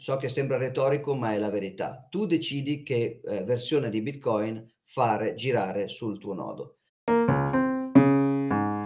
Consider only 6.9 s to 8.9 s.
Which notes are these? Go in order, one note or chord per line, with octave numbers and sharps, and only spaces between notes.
A#3
C#2
C4
C#3
G#2